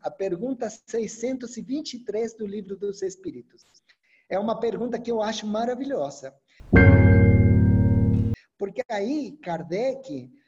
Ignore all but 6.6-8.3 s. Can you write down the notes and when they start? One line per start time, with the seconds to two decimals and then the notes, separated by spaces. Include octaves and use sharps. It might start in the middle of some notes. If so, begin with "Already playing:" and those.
6.72 D1 F#2 C#4 A#4 G6 C7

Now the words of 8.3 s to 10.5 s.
porque aí Kardec,